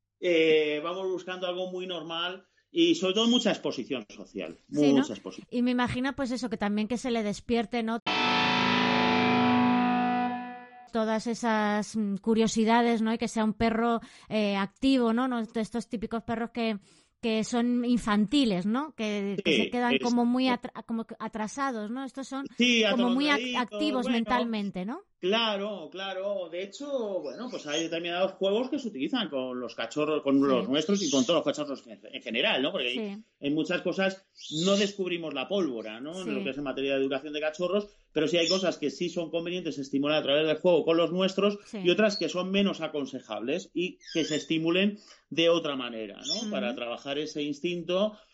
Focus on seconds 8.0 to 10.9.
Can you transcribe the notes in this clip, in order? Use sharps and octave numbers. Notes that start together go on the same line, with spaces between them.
B3 A4